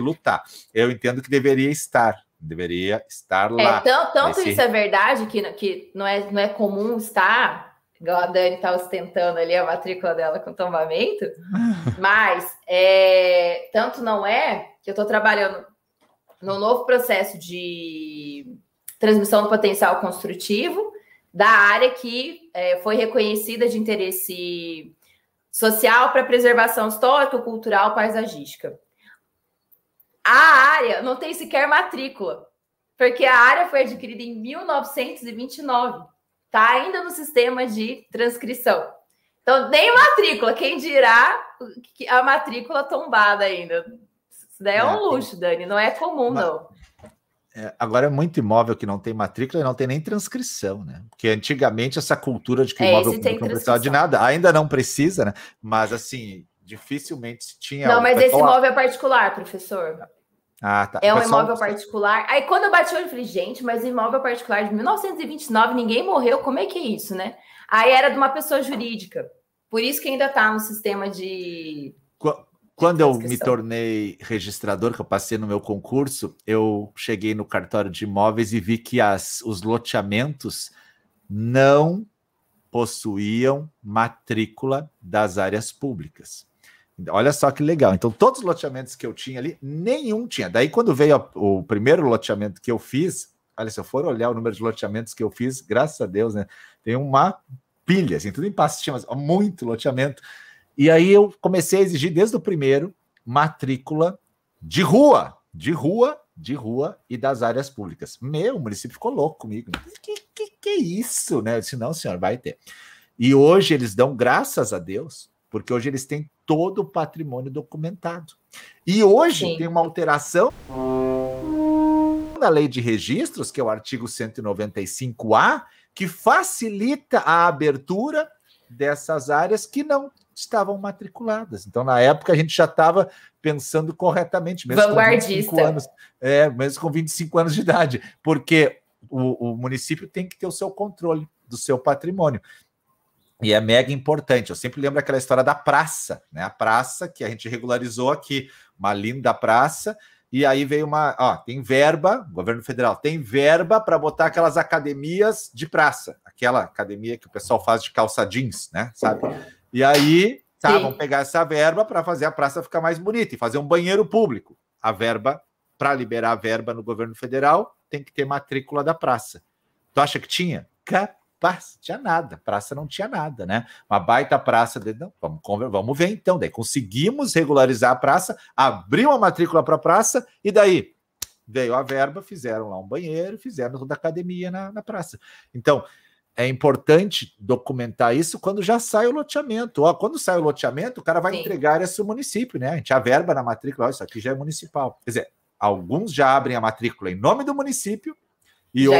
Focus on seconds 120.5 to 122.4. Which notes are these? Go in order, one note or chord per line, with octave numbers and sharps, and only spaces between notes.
C3
D#4